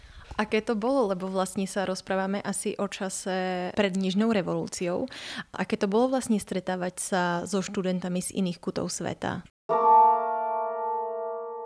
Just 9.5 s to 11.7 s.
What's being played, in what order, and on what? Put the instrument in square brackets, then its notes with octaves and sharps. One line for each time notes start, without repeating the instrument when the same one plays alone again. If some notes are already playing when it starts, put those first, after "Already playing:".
[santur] A3 A#3 A#4 A5